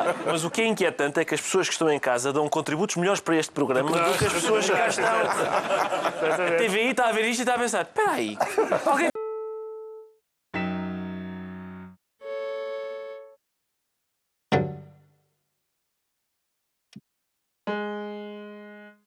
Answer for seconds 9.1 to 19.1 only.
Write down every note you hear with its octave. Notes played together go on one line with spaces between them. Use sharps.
A4
F#2 F#3 D#4 G5 B6 E7
A4 C#5
G2 D3 F#3
G#3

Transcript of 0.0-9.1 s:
mas o que é inquietante é que as pessoas que estão em casa dão contributos melhores para este programa do que as pessoas que cá estão. A TVI está a ver isto e está a pensar: espera aí, alguém